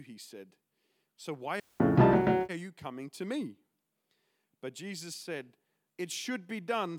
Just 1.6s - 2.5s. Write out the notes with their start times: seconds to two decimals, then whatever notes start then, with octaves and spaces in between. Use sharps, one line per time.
1.80 F2 A2 C#3
1.97 C2 F3 G3 D#5 A5
2.13 F#3
2.27 F#3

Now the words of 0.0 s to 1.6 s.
he said. So why